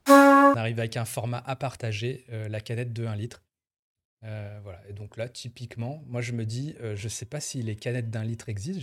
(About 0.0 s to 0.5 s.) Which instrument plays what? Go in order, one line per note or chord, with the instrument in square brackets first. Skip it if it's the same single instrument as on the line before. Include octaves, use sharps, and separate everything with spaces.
[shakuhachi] C#4